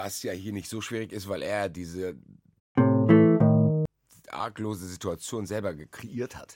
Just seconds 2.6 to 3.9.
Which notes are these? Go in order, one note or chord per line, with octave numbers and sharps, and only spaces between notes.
A2 C3
E3 A3
A2 D#3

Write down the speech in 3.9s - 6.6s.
arglose Situation selber kreiert hat.